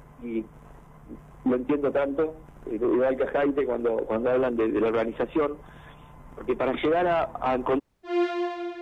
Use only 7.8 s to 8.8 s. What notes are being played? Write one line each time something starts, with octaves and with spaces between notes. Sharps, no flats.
F4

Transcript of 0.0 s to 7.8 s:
y lo entiendo tanto, eh, igual que a Jaite cuando, cuando hablan de, de la organización, porque para llegar a, a